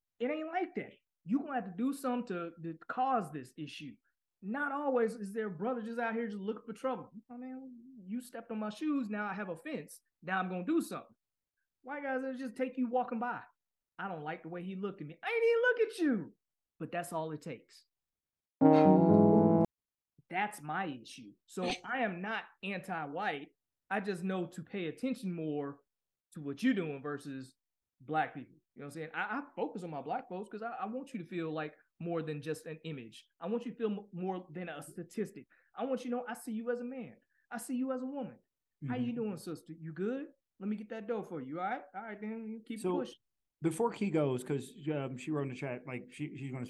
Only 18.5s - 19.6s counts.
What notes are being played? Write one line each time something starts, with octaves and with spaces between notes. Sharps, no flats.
D#3 C#4
F#3
E3
G#2
A3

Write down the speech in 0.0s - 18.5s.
it ain't like that. You gonna have to do something to, to cause this issue. Not always is there a brother just out here just looking for trouble. I mean, you stepped on my shoes. Now I have a fence. Now I'm gonna do something. White guys that just take you walking by. I don't like the way he looked at me. I ain't even look at you. But that's all it takes.